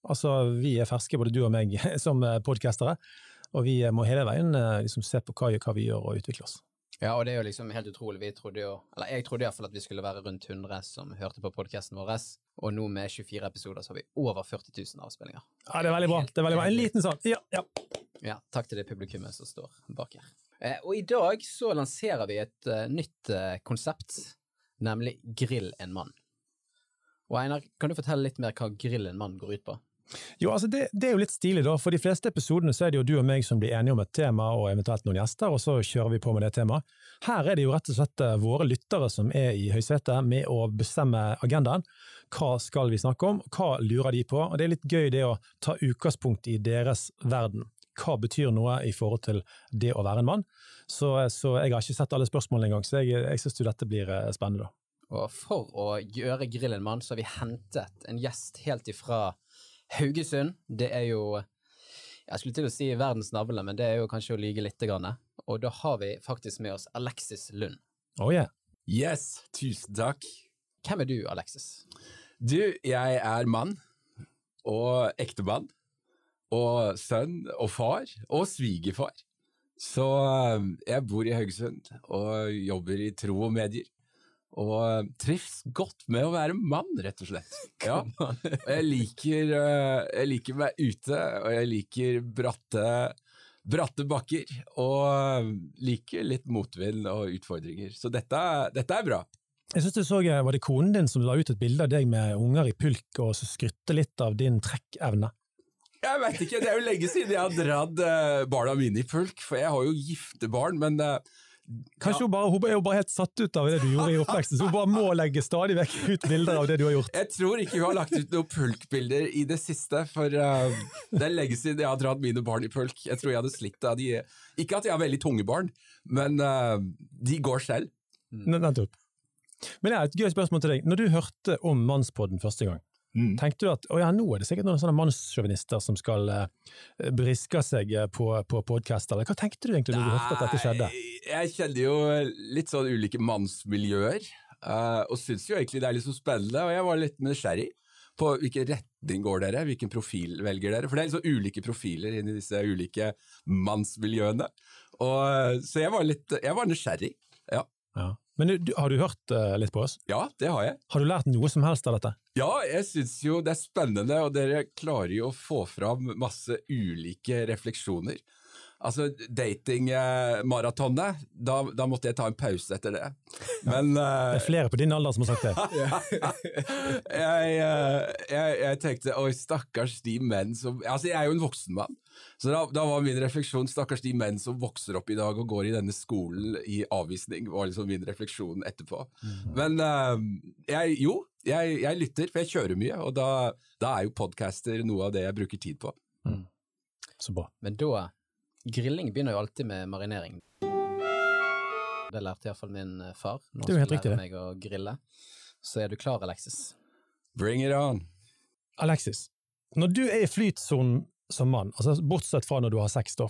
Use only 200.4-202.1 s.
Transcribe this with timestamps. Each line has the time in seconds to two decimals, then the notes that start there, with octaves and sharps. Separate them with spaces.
200.62 G4
200.99 E5 F5
201.40 C#6
201.69 A4 D#6